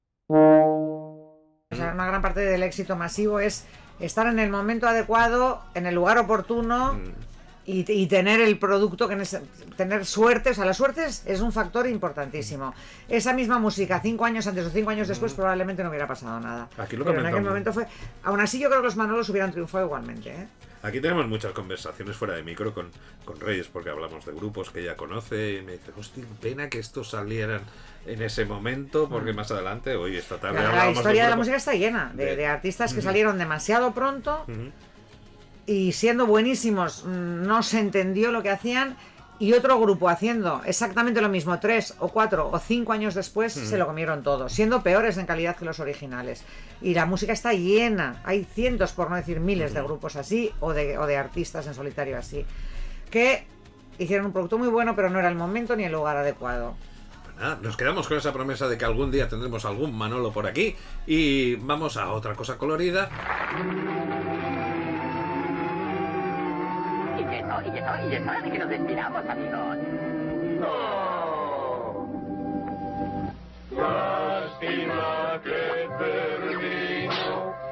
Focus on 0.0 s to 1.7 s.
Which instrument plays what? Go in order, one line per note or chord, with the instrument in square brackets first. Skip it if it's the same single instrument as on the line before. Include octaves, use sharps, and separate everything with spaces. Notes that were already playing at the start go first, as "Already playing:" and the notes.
[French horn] D#3